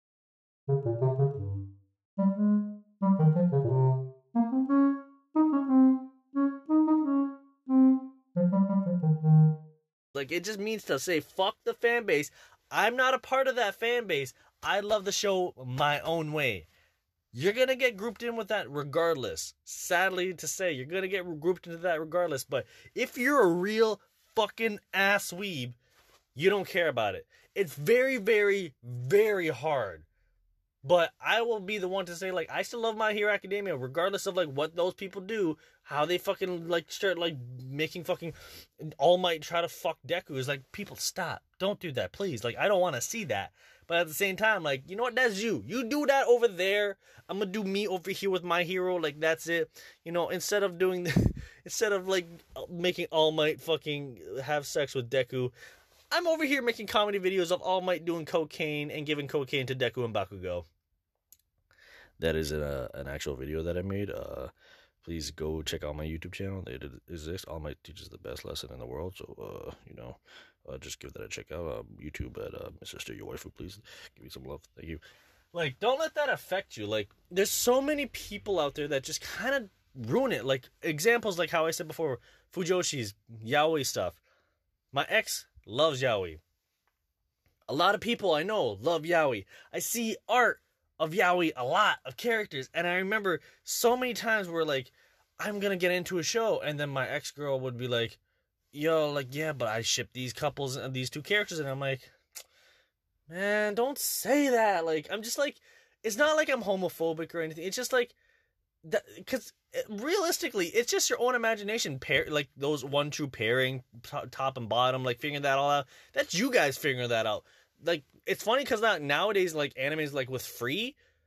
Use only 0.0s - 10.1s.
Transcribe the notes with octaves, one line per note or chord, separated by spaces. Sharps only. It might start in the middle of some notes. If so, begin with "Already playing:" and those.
C#3
A#2
C3
C#3
G2
G3
G#3
G3
D#3
F3
C#3
A#2
C3
A#3
C4
C#4
D#4
C#4
C4
C#4
D#4
D#4
C#4
C4
F3
G3
G3
F3
D#3
D#3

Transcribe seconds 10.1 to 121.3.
Like it just means to say fuck the fan base. I'm not a part of that fan base. I love the show my own way. You're gonna get grouped in with that regardless. Sadly to say, you're gonna get grouped into that regardless. But if you're a real fucking ass weeb, you don't care about it. It's very, very, very hard but I will be the one to say like I still love My Hero Academia, regardless of like what those people do, how they fucking like start like making fucking All Might try to fuck Deku is like people stop, don't do that, please. Like I don't want to see that. But at the same time, like you know what, that's you. You do that over there. I'm gonna do me over here with my hero. Like that's it. You know, instead of doing, instead of like making All Might fucking have sex with Deku, I'm over here making comedy videos of All Might doing cocaine and giving cocaine to Deku and Bakugo that is an, uh, an actual video that I made. Uh, please go check out my YouTube channel. It exists. All Might teaches the best lesson in the world. So, uh, you know, uh, just give that a check out. Uh, YouTube at uh, Mr. Steal Your Waifu. Please give me some love. Thank you. Like, don't let that affect you. Like, there's so many people out there that just kind of ruin it. Like, examples like how I said before, Fujoshi's yaoi stuff. My ex loves yaoi. A lot of people I know love yaoi. I see art of yaoi a lot of characters and i remember so many times where like i'm gonna get into a show and then my ex-girl would be like yo like yeah but i ship these couples and these two characters and i'm like man don't say that. Like i'm just like it's not like i'm homophobic or anything. It's just like because uh, realistically it's just your own imagination pair like those one true pairing top and bottom like figuring that all out. That's you guys figuring that out like it's funny because now nowadays like animes like with free